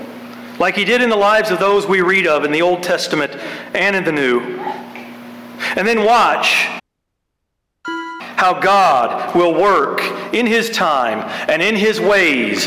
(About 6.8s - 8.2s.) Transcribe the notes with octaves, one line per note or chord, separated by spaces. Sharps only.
E4 B5 F6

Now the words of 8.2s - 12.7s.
how God will work in his time and in his ways